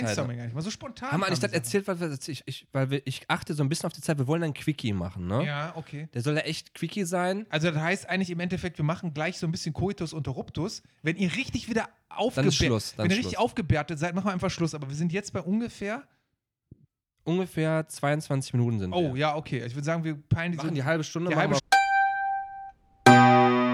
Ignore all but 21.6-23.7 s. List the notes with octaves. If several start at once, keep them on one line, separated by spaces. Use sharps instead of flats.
G5
B2 G5